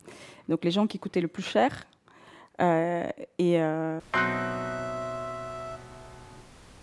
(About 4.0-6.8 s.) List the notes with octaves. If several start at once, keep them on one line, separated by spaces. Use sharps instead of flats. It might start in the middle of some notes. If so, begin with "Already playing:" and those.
B2 F#3 C4 D#4 E5 C6 F#6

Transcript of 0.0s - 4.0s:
donc les gens qui coûtaient le plus cher. Et,